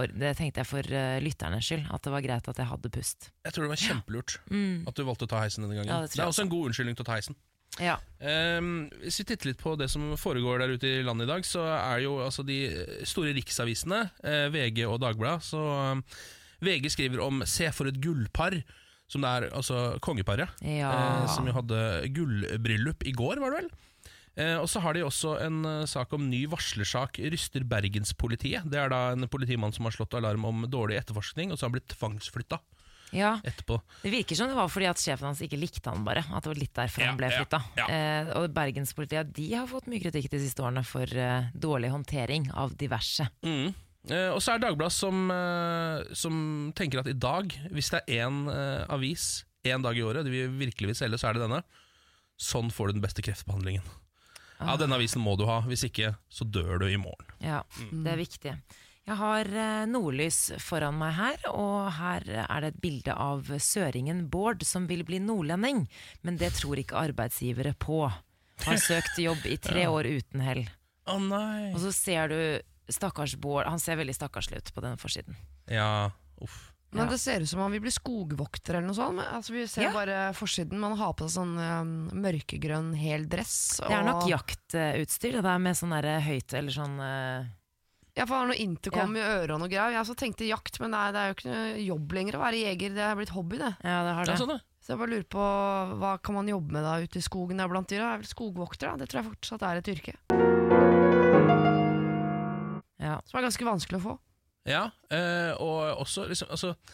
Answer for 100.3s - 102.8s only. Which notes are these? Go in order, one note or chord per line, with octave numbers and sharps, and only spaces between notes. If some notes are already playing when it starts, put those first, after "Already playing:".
Already playing: F2 F3 A#3 F#4
A#4
F2 F3 A#3 B4
C#5
B4
C#5
B4
B4
G#2 D#3 G#3 C#5
F5
F5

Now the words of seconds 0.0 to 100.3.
det tenkte jeg for uh, lytternes skyld. At det var greit at jeg hadde pust. Jeg tror det var kjempelurt at du valgte å ta heisen denne gangen. Ja, det det, er også en god unnskyldning til å ta heisen. Ja. Um, hvis vi titter litt på det som foregår der ute i landet i dag, så er jo altså de store riksavisene, eh, VG og Dagbladet, så um, VG skriver om 'Se for et gullpar', som det er altså kongeparet, Ja. eh, som jo hadde gullbryllup i går, var det vel? Eh, og så har de også en eh, sak om ny varslersak ryster Bergenspolitiet. Det er da en politimann som har slått alarm om dårlig etterforskning, og så har han blitt tvangsflytta ja. etterpå. Det virker som det var fordi at sjefen hans ikke likte han bare. At det var litt derfor Ja, han ble flytta. ja. Eh, og Bergenspolitiet de har fått mye kritikk de siste årene for eh, dårlig håndtering av diverse. Mm. Eh, og så er Dagbladet som, eh, som tenker at i dag, hvis det er én eh, avis én dag i året de vil virkelig vil selge, så er det denne. Sånn får du den beste kreftbehandlingen. Ja, Denne avisen må du ha, hvis ikke så dør du i morgen. Ja, det er viktig. Jeg har nordlys foran meg her, og her er det et bilde av søringen Bård som vil bli nordlending, men det tror ikke arbeidsgivere på. Har søkt jobb i tre år uten hell. Å nei Og så ser du stakkars Bård, han ser veldig stakkarslig ut på denne forsiden. Ja, uff. Men Ja. det ser ut som han vil bli skogvokter eller noe sånt. Men, altså, vi ser Ja. bare forsiden. Man har på seg sånn um, mørkegrønn hel dress. Det er nok og- jaktutstyr, det der med sånn der høyt eller sånn uh... Ja, for han har noe intercom i øret og noe greier. Jeg også tenkte jakt, men nei, det er jo ikke noe jobb lenger å være jeger. Det er blitt hobby, det. Ja, det har Ja, det. sånn, ja. Så jeg bare lurer på hva kan man jobbe med da ute i skogen der blant dyra? Det er vel skogvokter, da. Det tror jeg fortsatt er et yrke.